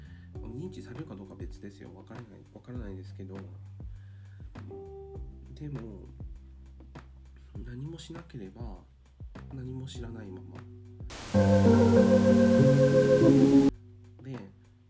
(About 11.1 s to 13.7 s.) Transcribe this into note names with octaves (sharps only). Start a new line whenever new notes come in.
G2 C5
C5
G3 A#3 A#4
C5
A#4
G2 C5
G3 A#3
C#3
F3 G#3
C#3 E4
C#4
C4
C#4
G#3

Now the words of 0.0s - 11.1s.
認知されるかどうか別ですよ。分からない分からないですけどでも何もしなければ何も知らないまま。